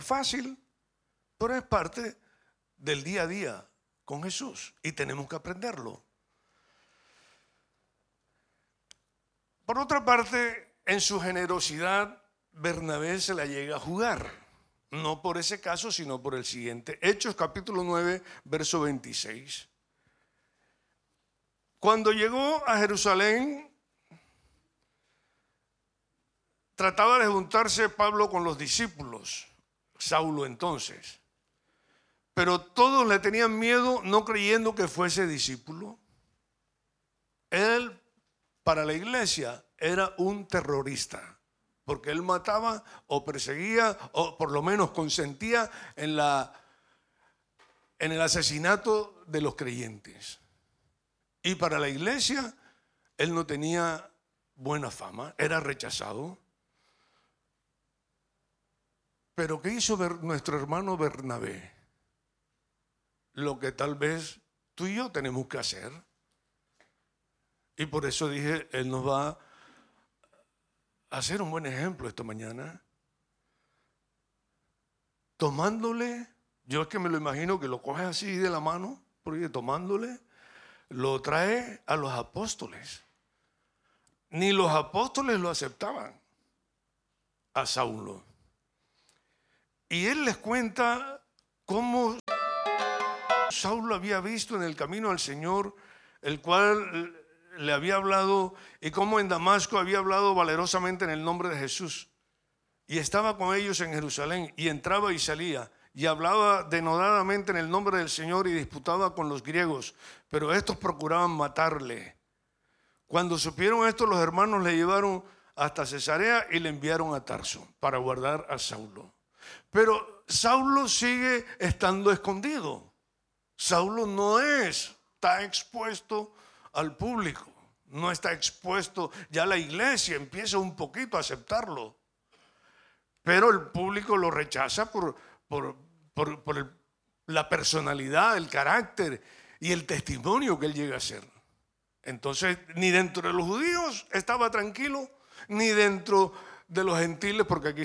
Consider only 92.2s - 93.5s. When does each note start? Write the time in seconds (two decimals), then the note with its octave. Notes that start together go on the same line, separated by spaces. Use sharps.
92.28 D5 E5
92.66 G#4
92.78 C5 D5 F#5
93.00 C6
93.30 B4 E5 F#5 C6